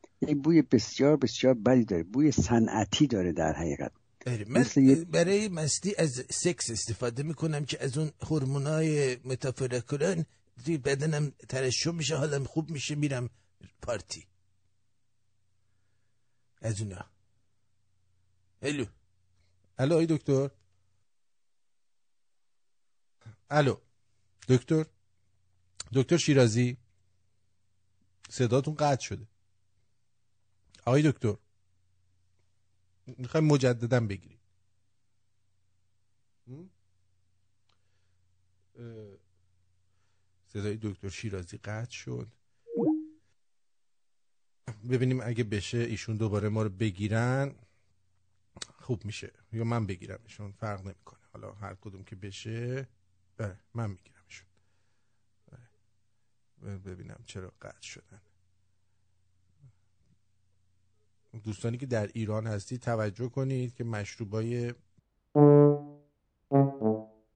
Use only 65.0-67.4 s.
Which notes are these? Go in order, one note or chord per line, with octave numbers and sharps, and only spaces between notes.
D3
C#3
A2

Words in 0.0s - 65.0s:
یک بوی بسیار بسیار بدی داره. بوی صنعتی داره در حقیقت. آره، من مثل یه- برای مستی از سکس استفاده می‌کنم که از اون هورمونای متافرکران توی بدنم ترشح میشه حالم خوب میشه میرم پارتی. از اونا. الو الو آی دکتر. الو. دکتر. دکتر شیرازی صداتون قطع شده. آقای دکتر می‌خوایم مجددا بگیریم صدای دکتر شیرازی قطع شد. ببینیم اگه بشه ایشون دوباره ما رو بگیرن خوب میشه. یا من بگیرمشون فرق نمی‌کنه. حالا هر کدوم که بشه بله من میگیرمشون. بله. ببینم چرا قطع شدن. دوستانی که در ایران هستی توجه کنید که مشروبای